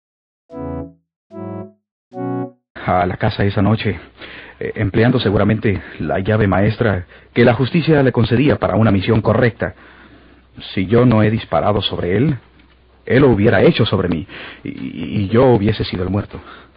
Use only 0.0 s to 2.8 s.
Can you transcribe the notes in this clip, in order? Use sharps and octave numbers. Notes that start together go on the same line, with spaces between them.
E2 C#3 E3 B3 E4
G#2 F#3 E4
B2 F#3 C#4 F#4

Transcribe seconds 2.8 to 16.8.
a la casa esa noche, eh, empleando seguramente la llave maestra que la justicia le concedía para una misión correcta. Si yo no he disparado sobre él, él lo hubiera hecho sobre mí, y yo hubiese sido el muerto.